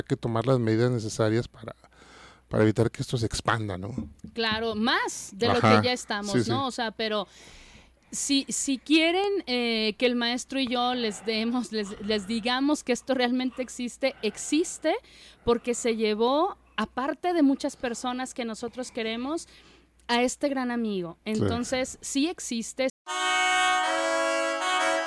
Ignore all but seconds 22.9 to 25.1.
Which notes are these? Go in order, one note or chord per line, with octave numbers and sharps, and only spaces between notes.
D#4 F#4
C#4 E4
D#4 F#4
C#4 E4